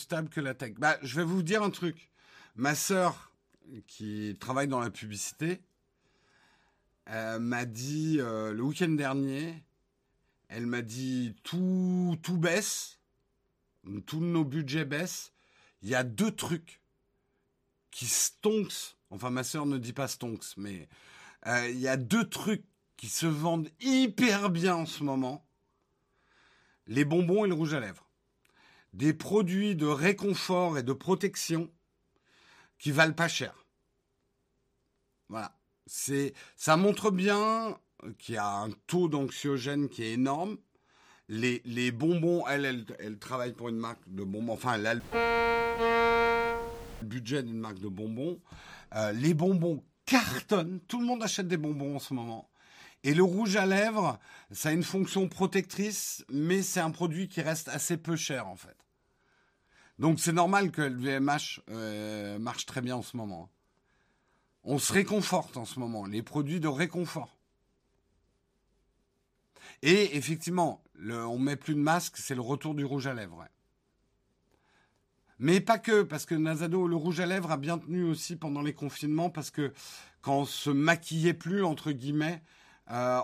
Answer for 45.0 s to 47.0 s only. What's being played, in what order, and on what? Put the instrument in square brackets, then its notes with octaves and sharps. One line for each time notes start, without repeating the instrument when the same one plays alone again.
[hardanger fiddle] A#3
A#3